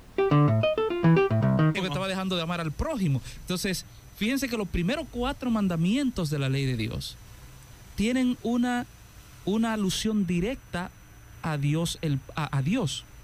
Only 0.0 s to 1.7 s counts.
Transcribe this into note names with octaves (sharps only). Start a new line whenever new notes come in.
G4
D3
A2
D#5
A4
F4
E3
G4
A2
C2
D#3